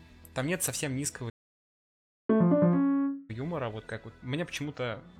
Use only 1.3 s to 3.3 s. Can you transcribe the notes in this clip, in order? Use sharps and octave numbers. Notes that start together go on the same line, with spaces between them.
A3
F3
D4
F3
C#4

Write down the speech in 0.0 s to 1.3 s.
там нет совсем низкого